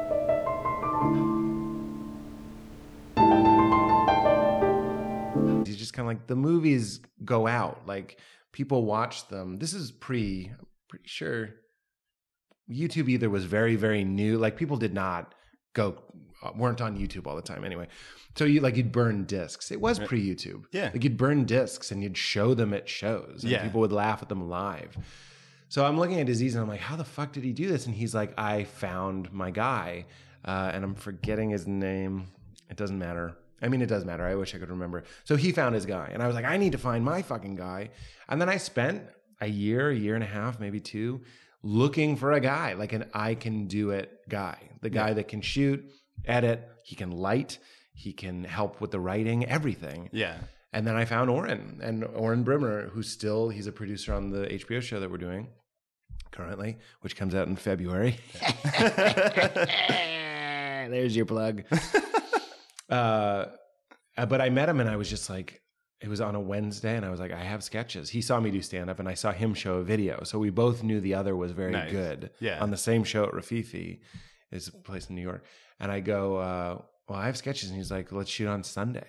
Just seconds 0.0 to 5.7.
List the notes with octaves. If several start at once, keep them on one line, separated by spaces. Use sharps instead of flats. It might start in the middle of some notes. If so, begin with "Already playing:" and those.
Already playing: E5
D5
E5
C6
C6
D6
A5
D3 A3 E4 C6
A2 G3 E4 A5
G5
A5
C6
C6
A5
G5
D5
G4
D3 A3 C4 E4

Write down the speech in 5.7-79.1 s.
He's just kind of like the movies go out, like people watch them. This is pre, I'm pretty sure YouTube either was very very new, like people did not go weren't on YouTube all the time anyway. So you like you'd burn discs. It was pre YouTube. Yeah. like you'd burn discs and you'd show them at shows, and Yeah. people would laugh at them live. So I'm looking at Aziz and I'm like, how the fuck did he do this? And he's like, I found my guy, uh, and I'm forgetting his name. It doesn't matter. I mean, it does matter. I wish I could remember. So he found his guy, and I was like, I need to find my fucking guy. And then I spent a year, a year and a half, maybe two, looking for a guy, like an I can do it guy, the guy that can shoot, edit, he can light, he can help with the writing, everything. Yeah. And then I found Oren and Oren Brimer, who's still he's a producer on the HBO show that we're doing currently, which comes out in February. There's your plug. uh, uh, but I met him and I was just like, it was on a Wednesday, and I was like, I have sketches. He saw me do stand up, and I saw him show a video. So we both knew the other was very Nice. good. Yeah. On the same show at Rififi, is a place in New York. And I go, uh, well, I have sketches, and he's like, let's shoot on Sunday.